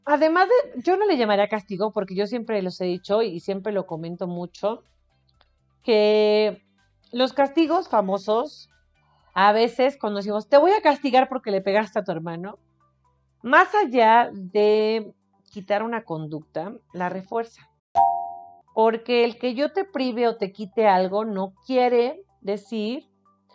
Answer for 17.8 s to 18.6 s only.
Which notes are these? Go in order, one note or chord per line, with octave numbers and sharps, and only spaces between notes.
F5 G5 A#5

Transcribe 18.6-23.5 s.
Porque el que yo te prive o te quite algo no quiere decir